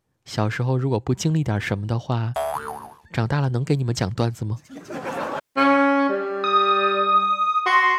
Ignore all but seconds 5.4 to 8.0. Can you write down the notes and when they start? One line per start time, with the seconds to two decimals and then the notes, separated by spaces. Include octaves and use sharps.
5.57 C#4
6.09 G3
6.44 D#6
7.66 F#4 C6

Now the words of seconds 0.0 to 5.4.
小时候如果不经历点什么的话，长大了能给你们讲段子吗？